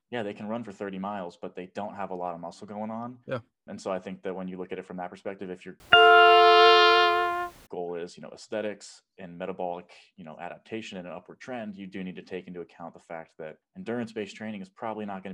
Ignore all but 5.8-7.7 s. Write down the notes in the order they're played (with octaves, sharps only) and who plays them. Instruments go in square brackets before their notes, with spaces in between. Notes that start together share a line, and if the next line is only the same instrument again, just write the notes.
[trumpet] F4 [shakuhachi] A4 [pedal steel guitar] F5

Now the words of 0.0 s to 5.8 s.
yeah, they can run for 30 miles, but they don't have a lot of muscle going on. Yeah. And so I think that when you look at it from that perspective, if your